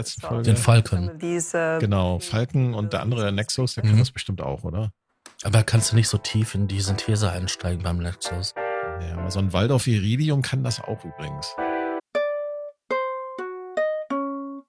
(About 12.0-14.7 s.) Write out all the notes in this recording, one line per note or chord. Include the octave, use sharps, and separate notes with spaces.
D5
C5
F#4
D#5
C#4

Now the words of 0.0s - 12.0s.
uh, letzten Folge. Den Falcon. Uh, genau, Falcon und der andere Nexus, der kann mhm. das bestimmt auch, oder? Aber kannst du nicht so tief in die Synthese einsteigen beim Nexus? Ja, aber so ein Waldorf Iridium kann das auch übrigens.